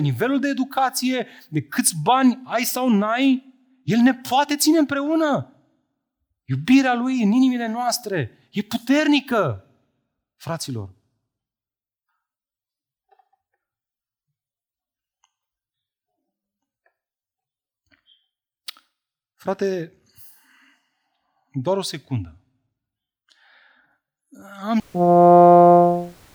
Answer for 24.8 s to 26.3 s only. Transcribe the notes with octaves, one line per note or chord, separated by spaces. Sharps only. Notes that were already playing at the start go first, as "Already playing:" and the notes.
F3